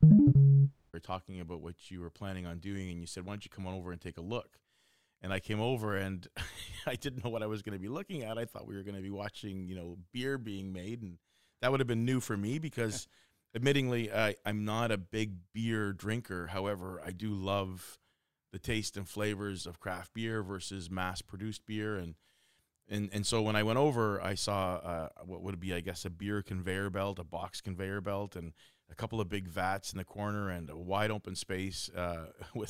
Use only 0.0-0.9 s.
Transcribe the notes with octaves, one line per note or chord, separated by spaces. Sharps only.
D#3
G#3
D4
C3
C#3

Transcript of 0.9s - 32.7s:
were talking about what you were planning on doing, and you said, "Why don't you come on over and take a look?" And I came over and I didn't know what I was going to be looking at. I thought we were going to be watching, you know, beer being made, and that would have been new for me because, admittingly, I, I'm not a big beer drinker. However, I do love the taste and flavors of craft beer versus mass-produced beer, and and and so when I went over, I saw uh, what would be, I guess, a beer conveyor belt, a box conveyor belt, and a couple of big vats in the corner, and a wide open space uh, with